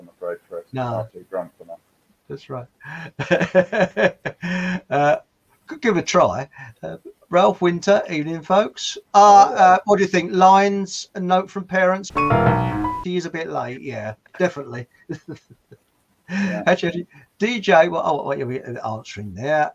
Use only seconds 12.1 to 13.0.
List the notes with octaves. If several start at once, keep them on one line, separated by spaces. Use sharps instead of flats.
D3 C#6 D#7
E1 E3 A#4 F5
B1
G#2
B5